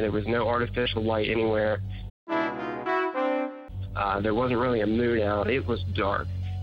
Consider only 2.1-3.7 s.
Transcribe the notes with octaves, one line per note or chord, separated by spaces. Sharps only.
C#2 B2 G#3 D4 E4
D#4 F4
E4 F#4
C4 D4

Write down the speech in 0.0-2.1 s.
There was no artificial light anywhere.